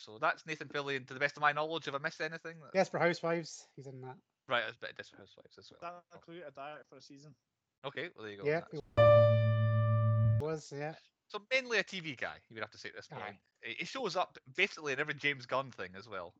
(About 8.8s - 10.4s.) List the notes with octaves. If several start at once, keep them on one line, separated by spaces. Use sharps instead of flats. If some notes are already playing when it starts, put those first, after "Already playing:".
A2 D5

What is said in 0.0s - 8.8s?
So that's Nathan Fillion, to the best of my knowledge. Have I missed anything? That- Desperate Housewives, he's in that. Right, it's a bit of Desperate Housewives as well. That included a diet for a season. Okay, well, there you go. Yeah, he it.